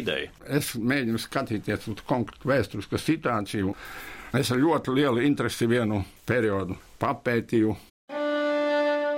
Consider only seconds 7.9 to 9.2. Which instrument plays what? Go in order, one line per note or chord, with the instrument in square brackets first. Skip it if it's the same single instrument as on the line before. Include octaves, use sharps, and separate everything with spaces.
[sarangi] D4